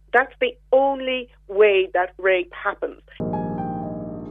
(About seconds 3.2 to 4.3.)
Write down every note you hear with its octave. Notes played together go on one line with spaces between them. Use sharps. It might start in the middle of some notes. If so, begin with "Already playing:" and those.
Already playing: A#1 G#2 D#3 G3 A#3
G#5
G5
D#5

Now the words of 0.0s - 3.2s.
That's the only way that rape happens.